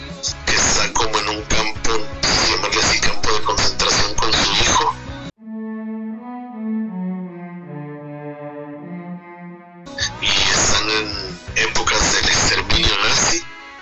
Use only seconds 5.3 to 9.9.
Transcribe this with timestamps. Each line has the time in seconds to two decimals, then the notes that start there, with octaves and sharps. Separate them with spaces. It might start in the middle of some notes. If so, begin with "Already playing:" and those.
5.40 A3
6.16 B3
6.54 A3
6.91 F#3
7.28 F3
7.66 D3
8.04 D3
8.79 F3
9.16 F3
9.54 F3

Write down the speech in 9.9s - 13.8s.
y están en épocas del exterminio nazi